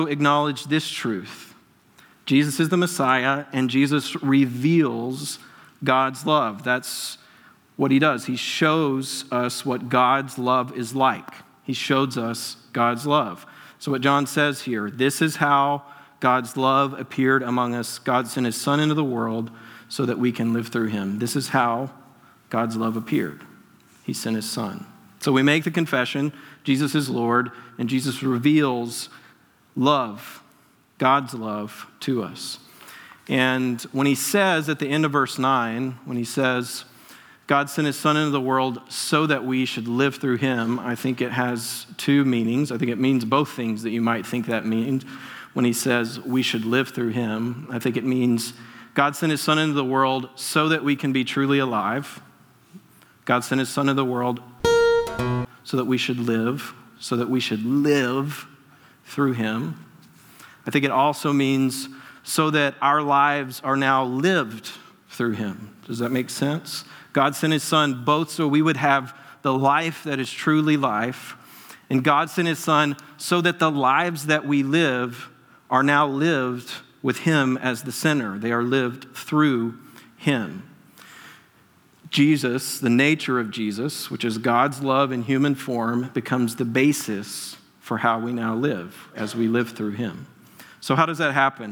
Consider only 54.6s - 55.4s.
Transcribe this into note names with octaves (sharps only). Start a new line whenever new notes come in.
A#4
D2
B2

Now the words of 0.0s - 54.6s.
acknowledge this truth Jesus is the Messiah, and Jesus reveals God's love. That's what he does. He shows us what God's love is like. He shows us God's love. So, what John says here this is how God's love appeared among us. God sent his Son into the world so that we can live through him. This is how God's love appeared. He sent his Son. So, we make the confession Jesus is Lord, and Jesus reveals love, God's love to us. And when he says at the end of verse 9, when he says, God sent his son into the world so that we should live through him, I think it has two meanings. I think it means both things that you might think that means when he says we should live through him. I think it means God sent his son into the world so that we can be truly alive. God sent his son into the world